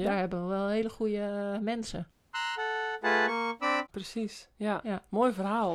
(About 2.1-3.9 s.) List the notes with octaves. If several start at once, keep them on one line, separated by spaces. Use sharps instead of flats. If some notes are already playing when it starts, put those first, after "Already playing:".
A#5 C6 E6 F#6
A4 F#5
A3 F4 G#4 B4 F#5 A5
A#3 C#6
C4 D4 B5 D6 E6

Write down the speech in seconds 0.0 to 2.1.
daar hebben we wel hele goede mensen.